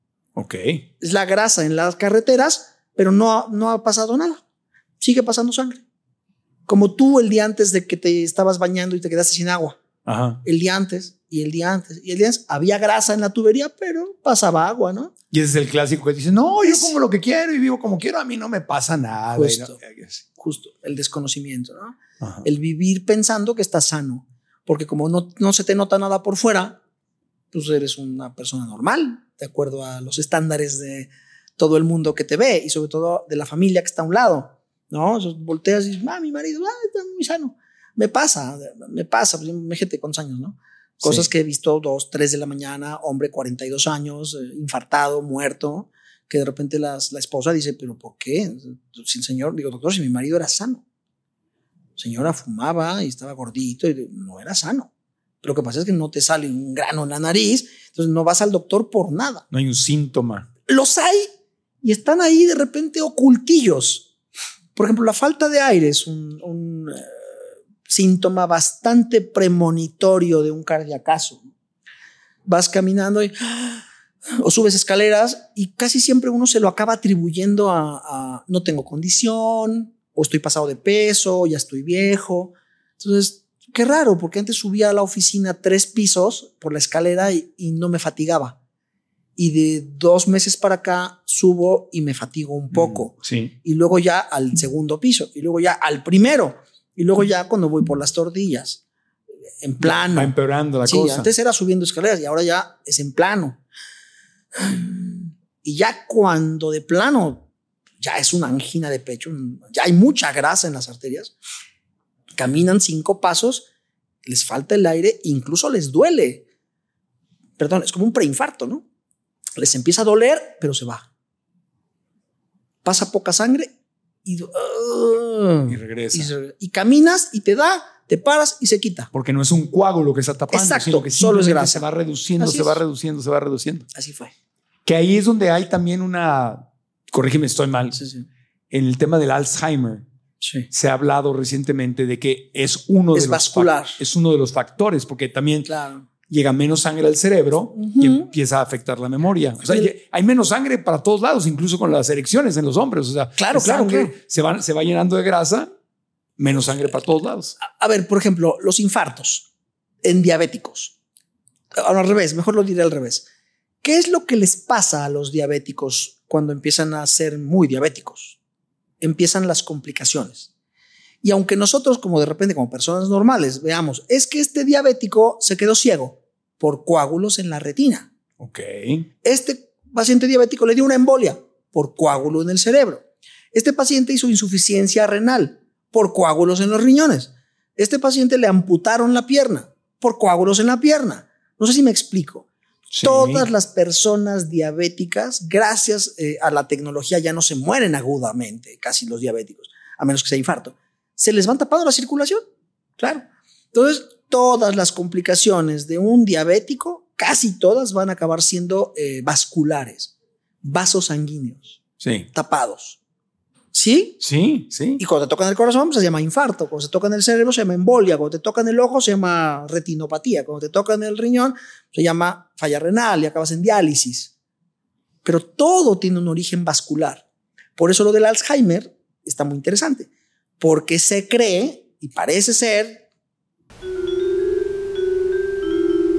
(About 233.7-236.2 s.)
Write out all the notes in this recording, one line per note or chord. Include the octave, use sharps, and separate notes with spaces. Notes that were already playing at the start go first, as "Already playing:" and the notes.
F#4
F4
F#4
G4
G#4
G4
F#4
G4
E4
F4
E4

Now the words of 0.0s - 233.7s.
Ok. Es la grasa en las carreteras, pero no, no ha pasado nada. Sigue pasando sangre. Como tú el día antes de que te estabas bañando y te quedaste sin agua. Ajá. El día antes y el día antes y el día antes había grasa en la tubería, pero pasaba agua, ¿no? Y ese es el clásico que dice, no, yo como lo que quiero y vivo como quiero, a mí no me pasa nada. Justo, justo el desconocimiento, ¿no? El vivir pensando que estás sano, porque como no, no se te nota nada por fuera, pues eres una persona normal, de acuerdo a los estándares de todo el mundo que te ve y sobre todo de la familia que está a un lado, ¿no? volteas y dices, ah, mi marido, ah, está muy sano. Me pasa, me pasa, pues gente con años, ¿no? Cosas que he visto dos, tres de la mañana, hombre 42 años, eh, infartado, muerto, que de repente la esposa dice, pero ¿por qué? Sin señor, digo, doctor, si mi marido era sano. Señora fumaba y estaba gordito y no era sano. Lo que pasa es que no te sale un grano en la nariz, entonces no vas al doctor por nada. No hay un síntoma. Los hay y están ahí de repente ocultillos. Por ejemplo, la falta de aire es un, eh, síntoma bastante premonitorio de un cardiacazo. Vas caminando y, o subes escaleras y casi siempre uno se lo acaba atribuyendo a, a no tengo condición, o estoy pasado de peso, o ya estoy viejo. Entonces, Qué raro, porque antes subía a la oficina tres pisos por la escalera y, no me fatigaba. Y de dos meses para acá subo y me fatigo un poco. Mm, sí. Y luego ya al segundo piso, y luego ya al primero, y luego ya cuando voy por las tortillas, en plano. Va empeorando la sí, Antes era subiendo escaleras y ahora ya es en plano. Y ya cuando de plano ya es una angina de pecho, ya hay mucha grasa en las arterias, Caminan cinco pasos, les falta el aire, incluso les duele. Perdón, es como un preinfarto, ¿no? Les empieza a doler, pero se va. Pasa poca sangre y, uh, y regresa. Y, caminas y te da, te paras y se quita. Porque no es un coágulo que está tapando, Exacto, sino que solo es grasa. se va reduciendo, se va reduciendo, se va reduciendo. Así fue. Que ahí es donde hay también una, corrígeme, estoy mal, Sí, sí. en el tema del Alzheimer. Sí. Se ha hablado recientemente de que es uno Es de los vascular. fac- es uno de los factores, porque también Claro. llega menos sangre al cerebro y empieza a afectar la memoria. O sea, El- hay menos sangre para todos lados, incluso con las erecciones en los hombres. O sea, Claro, la claro, claro. Se, va, se va llenando de grasa, menos sangre para todos lados. A ver, por ejemplo, los infartos en diabéticos. Ahora, al revés, mejor lo diré al revés. ¿Qué es lo que les pasa a los diabéticos cuando empiezan a ser muy diabéticos? Empiezan las complicaciones. Y aunque nosotros, como de repente, como personas normales, veamos, es que este diabético se quedó ciego por coágulos en la retina. Ok. Este paciente diabético le dio una embolia por coágulo en el cerebro. Este paciente hizo insuficiencia renal por coágulos en los riñones. Este paciente le amputaron la pierna por coágulos en la pierna. No sé si me explico. Sí. Todas las personas diabéticas, gracias eh, a la tecnología, ya no se mueren agudamente, casi los diabéticos, a menos que sea infarto. Se les van tapando la circulación. Claro. Entonces, todas las complicaciones de un diabético, casi todas van a acabar siendo eh, vasculares, vasos sanguíneos, Sí. tapados. ¿Sí? Sí, sí. Y cuando te tocan el corazón, pues, se llama infarto. Cuando se toca en el cerebro, se llama embolia. Cuando te tocan el ojo, se llama retinopatía. Cuando te tocan el riñón, se llama falla renal y acabas en diálisis. Pero todo tiene un origen vascular. Por eso lo del Alzheimer está muy interesante. Porque se cree, y parece ser,